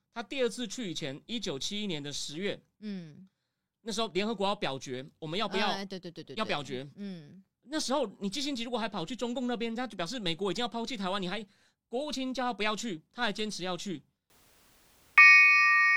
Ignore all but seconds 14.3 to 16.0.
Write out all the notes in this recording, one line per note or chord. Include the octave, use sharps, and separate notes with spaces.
D6 A#6 C#7 D#7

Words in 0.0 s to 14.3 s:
他第二次去以前，一九七一年的十月，嗯那时候联合国要表决，我们要不要、哎对对对对，对要表决？嗯那时候你基辛吉如果还跑去中共那边，他就表示美国已经要抛弃台湾，你还国务卿叫他不要去，他还坚持要去。